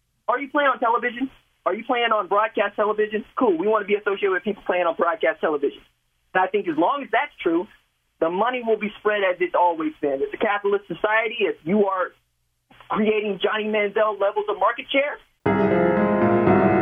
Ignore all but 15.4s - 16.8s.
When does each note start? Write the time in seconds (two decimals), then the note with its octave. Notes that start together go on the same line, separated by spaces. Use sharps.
15.46 C2 G#4
15.71 F3
15.97 G#3
16.21 A#2
16.47 C2 F#4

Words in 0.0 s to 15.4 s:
are you playing on television? Are you playing on broadcast television? Cool. We want to be associated with people playing on broadcast television. And I think as long as that's true, the money will be spread as it's always been. It's a capitalist society. If you are creating Johnny Manziel levels of market share,